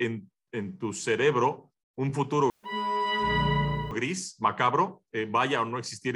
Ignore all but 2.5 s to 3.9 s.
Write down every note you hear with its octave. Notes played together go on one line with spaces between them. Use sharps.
G#3 B5
A#1 D3